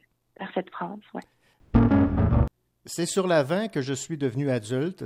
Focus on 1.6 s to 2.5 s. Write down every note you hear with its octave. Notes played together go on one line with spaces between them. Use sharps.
G1 A2 A#3 C#4
F#2 G#3 C#4
D#1
D1 E2 A2
F1 C#2 A#2